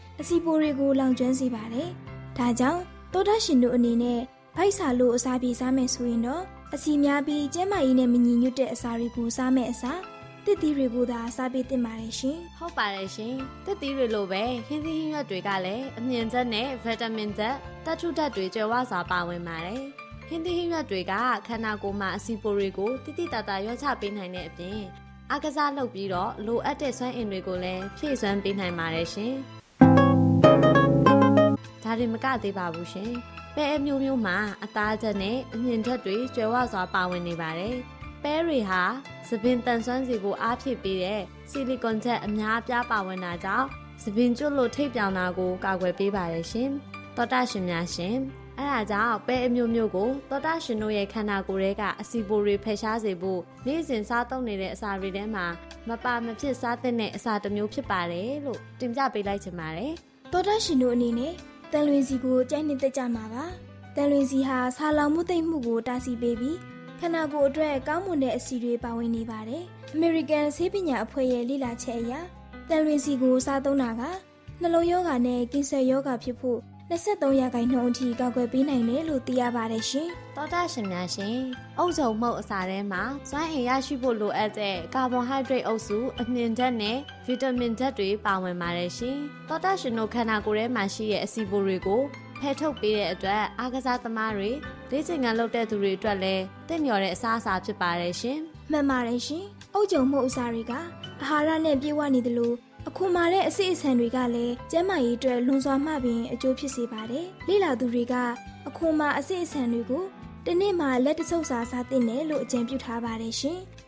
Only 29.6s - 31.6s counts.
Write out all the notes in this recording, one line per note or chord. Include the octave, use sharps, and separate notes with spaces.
G#2 E3 C4
C#5
C#2 C#3 E3 A3 C4 D#5
D#5
C#5
A2 G#3 C#4 C5
C5
D#5